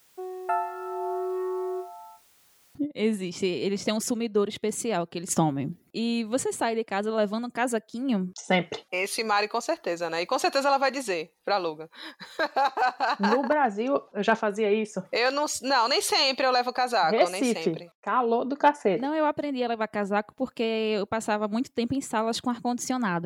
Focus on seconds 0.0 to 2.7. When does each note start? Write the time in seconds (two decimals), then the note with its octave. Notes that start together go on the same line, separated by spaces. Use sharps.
0.17 F#4
0.49 F5 A5 E6